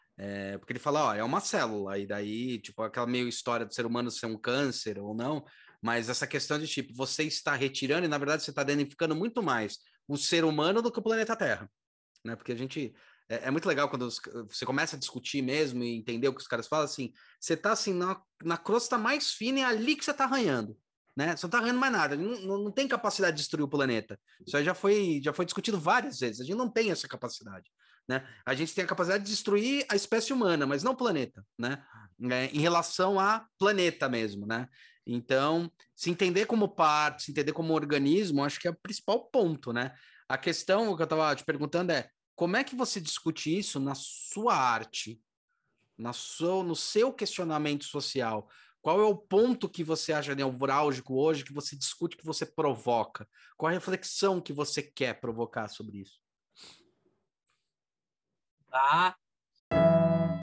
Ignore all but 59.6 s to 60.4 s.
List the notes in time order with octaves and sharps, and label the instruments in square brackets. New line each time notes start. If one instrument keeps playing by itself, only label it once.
[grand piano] F#2 E3 E5